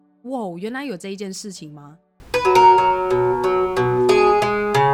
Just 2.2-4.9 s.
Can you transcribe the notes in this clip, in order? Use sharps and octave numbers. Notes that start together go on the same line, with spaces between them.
B4
F#3
A#4
F#3
B2
F#3
B2
G#3 G#4
G#3
C#3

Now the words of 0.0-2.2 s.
哇，原来有这一件事情吗？